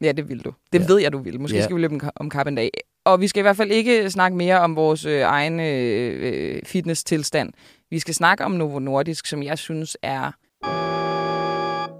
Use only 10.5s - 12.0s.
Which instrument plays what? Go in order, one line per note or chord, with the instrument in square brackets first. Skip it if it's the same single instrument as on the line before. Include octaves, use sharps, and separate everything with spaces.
[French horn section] A#2 F4 G4 [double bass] E3 C#4 [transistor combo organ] G#5 D6